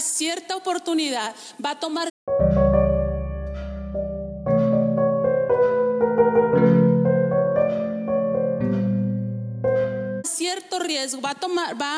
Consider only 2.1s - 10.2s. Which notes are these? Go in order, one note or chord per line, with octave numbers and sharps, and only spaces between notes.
C#5
C#2 C#3 E3 G3 D5
C#5
D5
D5
C3 E3 A3 C#5
D5
C#5
C5
B4
A#4
A#4
A#4
C#3 F3 A3 B4
C5
C#5
D5
C#5
C5
A#2 G3 B3
C5